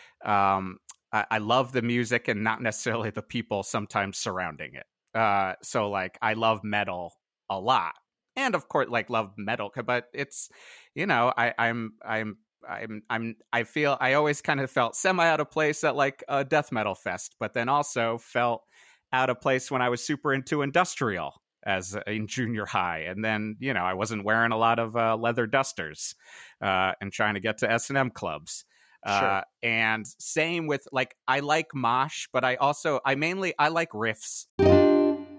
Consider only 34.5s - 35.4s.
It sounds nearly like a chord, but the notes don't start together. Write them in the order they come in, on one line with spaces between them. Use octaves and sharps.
G4 D#4 D#5 F4 D4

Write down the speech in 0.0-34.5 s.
um I, I love the music and not necessarily the people sometimes surrounding it. Uh so like I love metal a lot. And of course like love metal, but it's you know, I, I'm I'm I'm I'm I feel I always kind of felt semi out of place at like a death metal fest, but then also felt out of place when I was super into industrial as in junior high, and then you know I wasn't wearing a lot of uh, leather dusters uh, and trying to get to S and M clubs. Uh, sure. and same with like I like mosh, but I also I mainly I like riffs